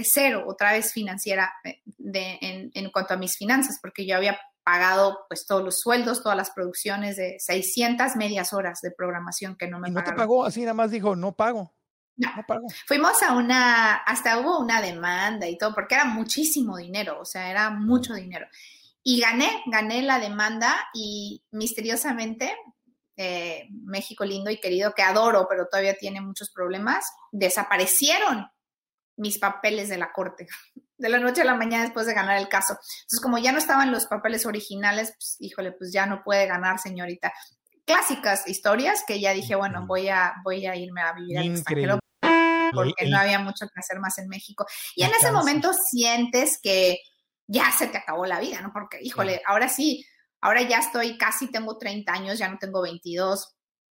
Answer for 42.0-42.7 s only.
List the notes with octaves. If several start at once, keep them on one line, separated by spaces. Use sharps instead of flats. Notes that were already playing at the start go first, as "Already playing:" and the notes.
E4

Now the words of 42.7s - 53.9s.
porque no había mucho que hacer más en México. Y en ese momento sientes que ya se te acabó la vida, ¿no? Porque, híjole, ahora sí, ahora ya estoy, casi tengo 30 años, ya no tengo 22,